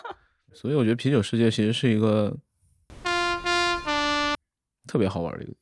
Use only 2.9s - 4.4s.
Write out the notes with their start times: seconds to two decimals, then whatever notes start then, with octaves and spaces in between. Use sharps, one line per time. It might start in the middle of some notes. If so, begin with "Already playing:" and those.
3.05 F4
3.45 F4
3.87 D4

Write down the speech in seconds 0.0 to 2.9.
所以我觉得啤酒世界其实是一个